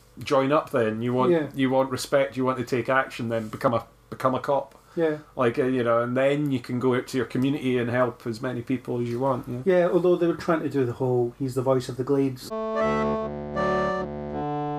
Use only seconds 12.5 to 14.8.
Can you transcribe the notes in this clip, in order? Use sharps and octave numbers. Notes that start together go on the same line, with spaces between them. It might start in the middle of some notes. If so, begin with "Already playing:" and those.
Already playing: A3
D5
D2 E5
D2
F#3 D5
D2
D3